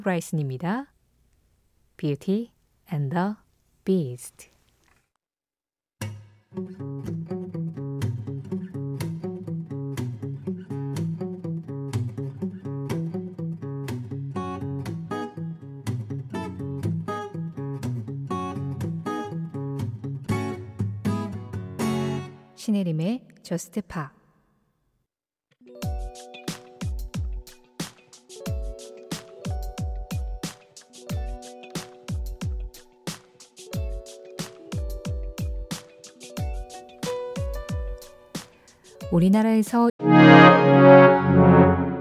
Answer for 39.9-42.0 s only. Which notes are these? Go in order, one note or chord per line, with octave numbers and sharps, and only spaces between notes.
C#3 F3 A#3 D#4 G#4
C#3 F#3 C#4
F2 C#3 F#3